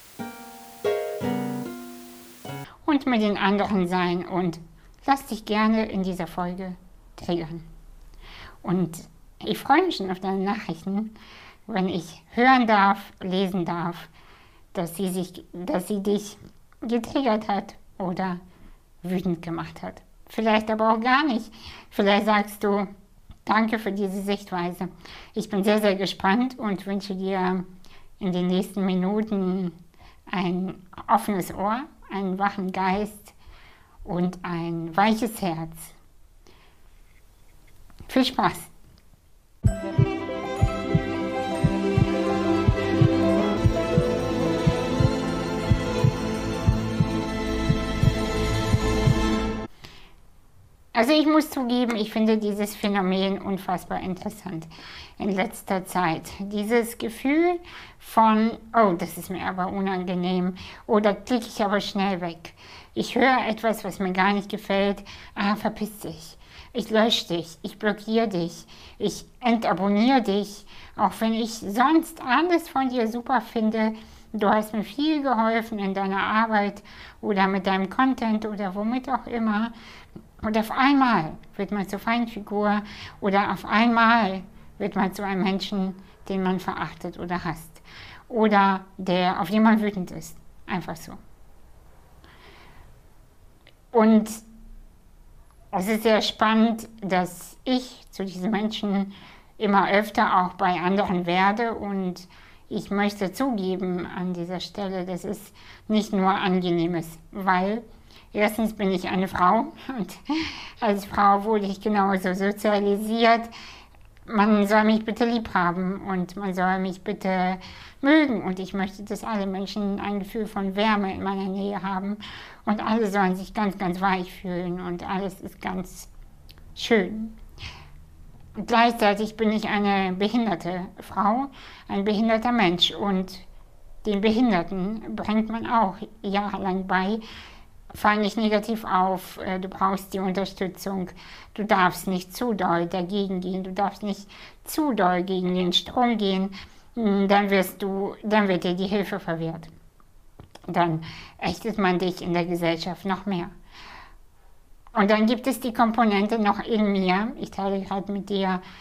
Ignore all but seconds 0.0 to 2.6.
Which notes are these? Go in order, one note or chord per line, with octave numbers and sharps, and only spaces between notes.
A#3 G5
G#4 A#4 C5 C#5 D#5 F5
C#3 G3 B3 A#4 F#5
F4
C#3 F#5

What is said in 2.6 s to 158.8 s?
und mit den anderen sein und lass dich gerne in dieser Folge triggern. Und ich freue mich schon auf deine Nachrichten wenn ich hören darf, lesen darf, dass sie, sich, dass sie dich getriggert hat oder wütend gemacht hat. Vielleicht aber auch gar nicht. Vielleicht sagst du, danke für diese Sichtweise. Ich bin sehr, sehr gespannt und wünsche dir in den nächsten Minuten ein offenes Ohr, einen wachen Geist und ein weiches Herz. Viel Spaß! Also ich muss zugeben, ich finde dieses Phänomen unfassbar interessant in letzter Zeit. Dieses Gefühl von, oh, das ist mir aber unangenehm oder klicke ich aber schnell weg. Ich höre etwas, was mir gar nicht gefällt, ah, verpiss dich. Ich lösche dich, ich blockiere dich, ich entabonniere dich, auch wenn ich sonst alles von dir super finde. Du hast mir viel geholfen in deiner Arbeit oder mit deinem Content oder womit auch immer. Und auf einmal wird man zur Feindfigur oder auf einmal wird man zu einem Menschen, den man verachtet oder hasst. Oder der, auf den man wütend ist. Einfach so. Und es ist sehr spannend, dass ich zu diesen Menschen immer öfter auch bei anderen werde und ich möchte zugeben an dieser Stelle, dass es nicht nur angenehm ist, weil Erstens bin ich eine Frau und als Frau wurde ich genauso sozialisiert. Man soll mich bitte lieb haben und man soll mich bitte mögen und ich möchte, dass alle Menschen ein Gefühl von Wärme in meiner Nähe haben und alle sollen sich ganz, ganz weich fühlen und alles ist ganz schön. gleichzeitig bin ich eine behinderte Frau, ein behinderter Mensch und den Behinderten bringt man auch jahrelang bei, fall nicht negativ auf, äh, du brauchst die Unterstützung, du darfst nicht zu doll dagegen gehen, du darfst nicht zu doll gegen den Strom gehen, hm, dann wirst du, dann wird dir die Hilfe verwehrt. Dann ächtet man dich in der Gesellschaft noch mehr. Und dann gibt es die Komponente noch in mir. Ich teile gerade mit dir